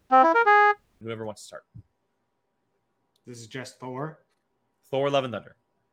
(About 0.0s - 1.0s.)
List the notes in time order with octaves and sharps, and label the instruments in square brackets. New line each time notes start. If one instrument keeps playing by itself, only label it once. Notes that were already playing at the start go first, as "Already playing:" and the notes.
[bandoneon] C4
E4
A#4
G#4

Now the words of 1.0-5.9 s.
Whoever wants to start. This is just Thor. Thor: Love and Thunder.